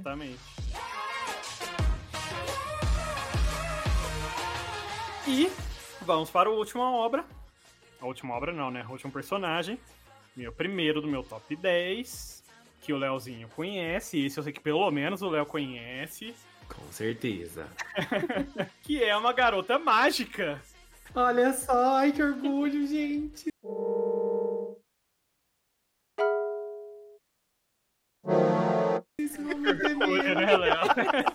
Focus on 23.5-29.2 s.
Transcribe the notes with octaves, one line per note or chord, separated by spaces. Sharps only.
G3 G#3 A4 A#4
G#4 E5 F#5 B5 F6
D#3 F3 F#3 A3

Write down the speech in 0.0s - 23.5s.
Exatamente. E vamos para a última obra. A última obra não, né? O último personagem. Meu primeiro do meu top 10. Que o Leozinho conhece. Esse eu sei que pelo menos o Léo conhece. Com certeza. Que é uma garota mágica. Olha só, ai que orgulho, gente.